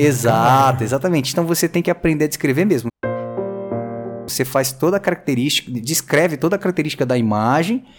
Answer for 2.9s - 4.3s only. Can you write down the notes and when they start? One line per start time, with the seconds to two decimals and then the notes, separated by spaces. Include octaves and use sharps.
3.03 A#2 C5
3.37 G3
3.71 A#2
4.05 G3